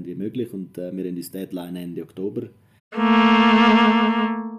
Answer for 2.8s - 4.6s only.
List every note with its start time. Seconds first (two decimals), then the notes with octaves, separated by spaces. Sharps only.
2.97 A3 A#3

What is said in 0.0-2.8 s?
wie möglich. Und äh, wir haben uns Deadline Ende Oktober